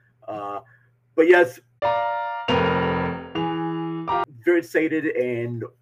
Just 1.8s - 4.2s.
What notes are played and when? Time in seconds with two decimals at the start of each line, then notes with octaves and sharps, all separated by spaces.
1.82 D5 F5 A#5
2.48 F1 F2 A#4 B4 F7
3.35 E3 G#4 F7
4.08 F4 G4 A#5 D6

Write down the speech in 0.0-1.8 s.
Uh, but yes,